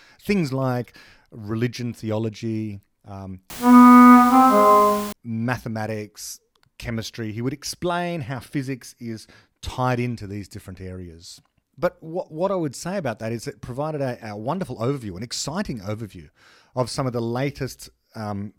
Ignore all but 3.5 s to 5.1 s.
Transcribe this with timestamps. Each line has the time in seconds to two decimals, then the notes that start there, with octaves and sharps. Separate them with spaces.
3.60 B3
4.30 C4
4.51 G#3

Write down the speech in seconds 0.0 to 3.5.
Things like religion, theology, um,